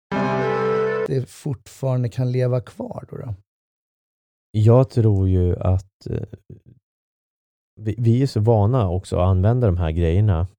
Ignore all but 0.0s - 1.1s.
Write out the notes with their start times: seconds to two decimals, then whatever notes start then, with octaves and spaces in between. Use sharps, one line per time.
0.12 C3 G3 G#5
0.38 A4 B4